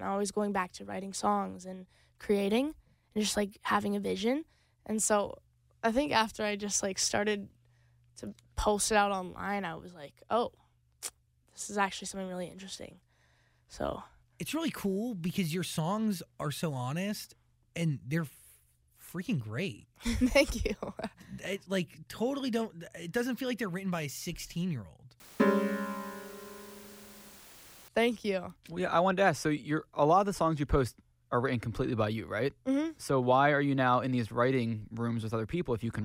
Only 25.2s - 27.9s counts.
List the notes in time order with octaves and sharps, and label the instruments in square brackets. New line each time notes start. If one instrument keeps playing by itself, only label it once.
[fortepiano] G3 G#3 C#4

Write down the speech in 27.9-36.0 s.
Thank you. Well, yeah, I wanted to ask. So, you're a lot of the songs you post are written completely by you, right? Mm-hmm. So, why are you now in these writing rooms with other people if you can